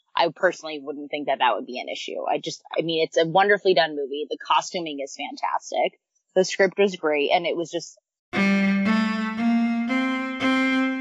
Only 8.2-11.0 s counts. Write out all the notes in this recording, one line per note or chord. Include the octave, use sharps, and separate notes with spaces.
G3
A3
A#3
C4
C4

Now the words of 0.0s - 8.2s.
I personally wouldn't think that that would be an issue. I just, I mean, it's a wonderfully done movie. The costuming is fantastic. The script was great and it was just,